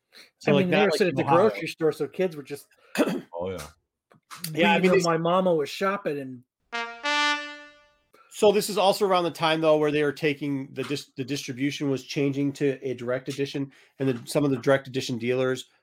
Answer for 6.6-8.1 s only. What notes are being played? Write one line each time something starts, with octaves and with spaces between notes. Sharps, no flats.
A#3
D4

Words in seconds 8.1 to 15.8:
so this is also around the time though where they were taking the dis- the distribution was changing to a direct edition, and then some of the direct edition dealers